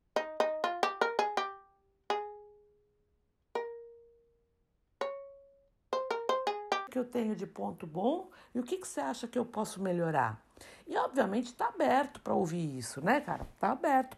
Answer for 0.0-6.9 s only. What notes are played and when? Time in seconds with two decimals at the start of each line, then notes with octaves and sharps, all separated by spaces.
0.16 D#4
0.40 D#4
0.64 F4
0.83 G4
1.01 A#4
1.19 G#4
1.37 G4
2.10 G#4
3.55 A#4
5.01 C#5
5.93 C5
6.11 A#4
6.29 C5
6.47 G#4
6.72 G4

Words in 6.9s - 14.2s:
que eu tenho de ponto bom e o que, que você acha que eu posso melhorar? E obviamente está aberto para ouvir isso, né, cara? Está aberto